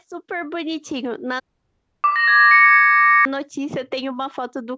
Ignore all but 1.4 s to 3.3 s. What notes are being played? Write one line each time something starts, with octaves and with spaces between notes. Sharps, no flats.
D6
A#6
G#6
A#6
C#7